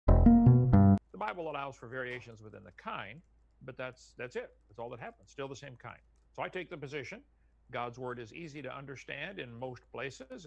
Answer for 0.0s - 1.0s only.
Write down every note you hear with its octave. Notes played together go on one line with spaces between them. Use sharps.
E1
A#3
B2
G2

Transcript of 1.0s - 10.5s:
the Bible allows for variations within the kind, but that's that's it. That's all that happens. Still the same kind. So I take the position God's word is easy to understand in most places,